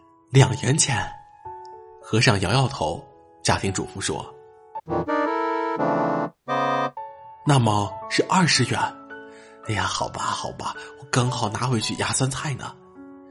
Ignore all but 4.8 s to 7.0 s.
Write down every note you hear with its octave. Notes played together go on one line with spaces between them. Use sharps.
F2 A#2 D#3 E3
D4 D#4 A#4 D5
E4 A4 A#4
C#3 E3 F3 A3 C4 D4
C#3 B3 C5 D#5 D6